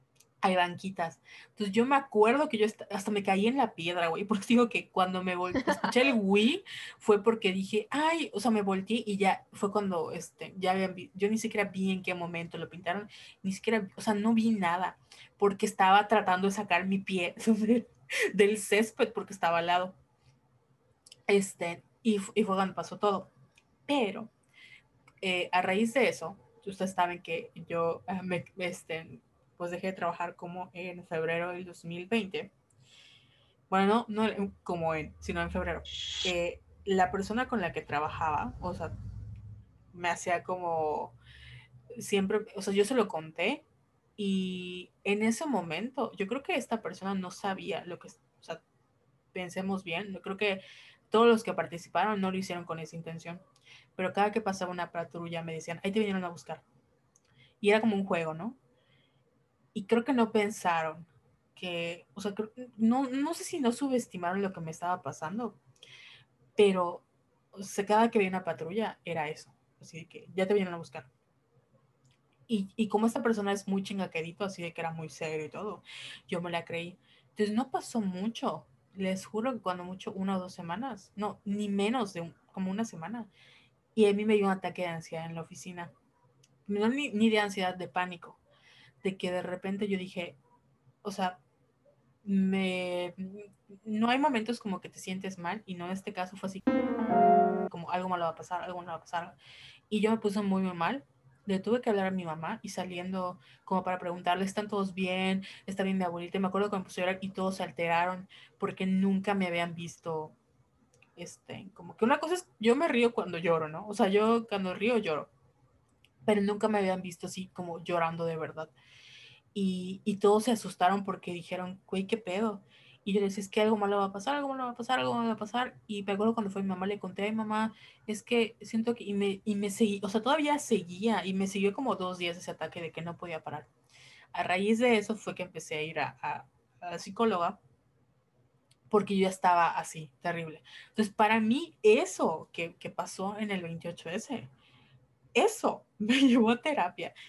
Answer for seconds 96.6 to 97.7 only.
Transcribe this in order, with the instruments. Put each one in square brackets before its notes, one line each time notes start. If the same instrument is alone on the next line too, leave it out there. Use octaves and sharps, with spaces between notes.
[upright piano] C4
B3
A#3
A3
[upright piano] F#3 G#3 [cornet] F5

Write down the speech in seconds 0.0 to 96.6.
hay banquitas. Entonces yo me acuerdo que yo hasta me caí en la piedra, güey, porque digo que cuando me volteé, escuché el Wii, fue porque dije, ay, o sea, me volteé y ya fue cuando, este, ya habían, yo ni siquiera vi en qué momento lo pintaron, ni siquiera, o sea, no vi nada, porque estaba tratando de sacar mi pie del césped porque estaba al lado. Este, y, y fue cuando pasó todo. Pero, eh, a raíz de eso, ustedes saben que yo eh, me, este, pues dejé de trabajar como en febrero del 2020. Bueno, no, como en, sino en febrero. Eh, la persona con la que trabajaba, o sea, me hacía como siempre, o sea, yo se lo conté y en ese momento yo creo que esta persona no sabía lo que, o sea, pensemos bien, yo creo que todos los que participaron no lo hicieron con esa intención, pero cada que pasaba una patrulla me decían, ahí te vinieron a buscar. Y era como un juego, ¿no? Y creo que no pensaron que, o sea, no, no sé si no subestimaron lo que me estaba pasando, pero o sea, cada que veía una patrulla era eso, así que ya te vienen a buscar. Y, y como esta persona es muy chingaquerito, así de que era muy serio y todo, yo me la creí. Entonces no pasó mucho, les juro que cuando mucho, una o dos semanas, no, ni menos de como una semana. Y a mí me dio un ataque de ansiedad en la oficina. No ni, ni de ansiedad, de pánico de que de repente yo dije, o sea, me, no hay momentos como que te sientes mal y no en este caso fue así